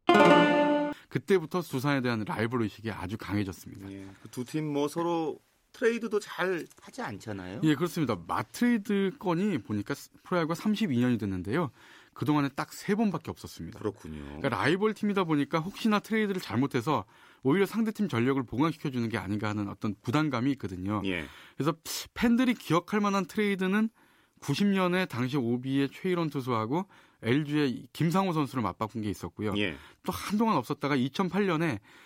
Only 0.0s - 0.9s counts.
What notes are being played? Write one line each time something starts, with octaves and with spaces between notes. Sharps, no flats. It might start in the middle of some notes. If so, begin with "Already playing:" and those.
F4
G#3
D4
F3
D4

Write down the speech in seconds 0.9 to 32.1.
그때부터 두산에 대한 라이벌 의식이 아주 강해졌습니다. 예. 그두팀 뭐 서로 트레이드도 잘 하지 않잖아요. 예, 그렇습니다. 맞트레이드 건이 보니까 프로야구가 32년이 됐는데요. 그동안에 딱 세 번밖에 없었습니다. 그렇군요. 그러니까 라이벌 팀이다 보니까 혹시나 트레이드를 잘못해서 오히려 상대팀 전력을 보강시켜 주는 게 아닌가 하는 어떤 부담감이 있거든요. 예. 그래서 팬들이 기억할 만한 트레이드는 90년에 당시 오비의 최일언 투수하고 LG의 김상호 선수를 맞바꾼 게 있었고요. 예. 또 한동안 없었다가 2008년에